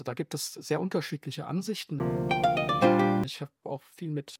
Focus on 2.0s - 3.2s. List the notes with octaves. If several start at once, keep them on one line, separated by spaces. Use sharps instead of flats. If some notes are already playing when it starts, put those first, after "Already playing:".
Already playing: D2 C3 F3 A#3
G5
F5
D#5
D5
A#2 G3 D4 F4 C5
G4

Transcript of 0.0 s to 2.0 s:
da gibt es sehr unterschiedliche Ansichten.